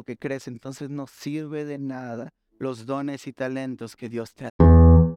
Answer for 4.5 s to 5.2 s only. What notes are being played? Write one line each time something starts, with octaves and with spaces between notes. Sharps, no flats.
E2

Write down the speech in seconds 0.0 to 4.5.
que crees, entonces no sirve de nada los dones y talentos que Dios te ha